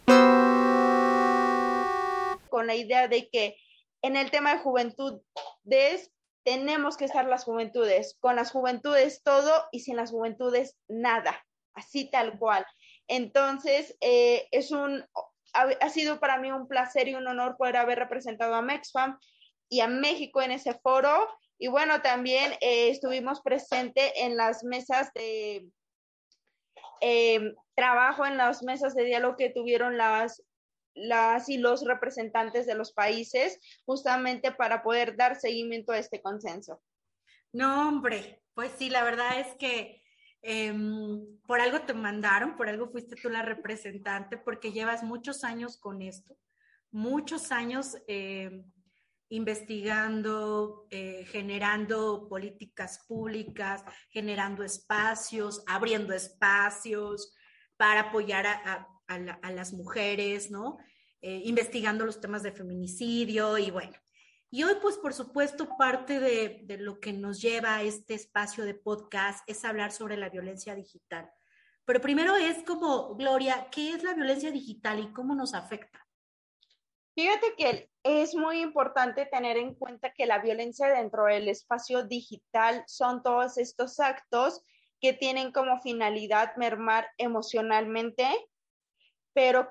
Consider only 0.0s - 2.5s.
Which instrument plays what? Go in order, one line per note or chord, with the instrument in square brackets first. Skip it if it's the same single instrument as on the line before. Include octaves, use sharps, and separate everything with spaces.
[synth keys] B3 C5 E6 [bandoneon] F#4 G4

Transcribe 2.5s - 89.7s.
con la idea de que en el tema de juventud tenemos que estar las juventudes, con las juventudes todo y sin las juventudes nada, así tal cual. Entonces, eh, es un, ha, sido para mí un placer y un honor poder haber representado a Mexfam y a México en ese foro. Y bueno, también eh, estuvimos presentes en las mesas de eh, trabajo en las mesas de diálogo que tuvieron las, las y los representantes de los países justamente para poder dar seguimiento a este consenso. No, hombre, pues sí, la verdad es que em, por algo te mandaron, por algo fuiste tú la representante, porque llevas muchos años con esto, muchos años em, investigando, eh, generando políticas públicas, generando espacios, abriendo espacios para apoyar a, las mujeres, ¿no? Eh, investigando los temas de feminicidio y bueno. Y hoy, pues, por supuesto, parte de, de lo que nos lleva a este espacio de podcast es hablar sobre la violencia digital. Pero primero es como, Gloria, ¿qué es la violencia digital y cómo nos afecta? Fíjate que es muy importante tener en cuenta que la violencia dentro del espacio digital son todos estos actos que tienen como finalidad mermar emocionalmente, pero